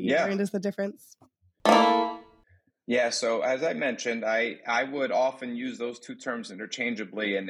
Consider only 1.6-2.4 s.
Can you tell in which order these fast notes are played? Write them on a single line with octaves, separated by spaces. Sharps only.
A3 A#3 E4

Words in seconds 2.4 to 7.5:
Yeah, so as I mentioned, I, I would often use those two terms interchangeably, and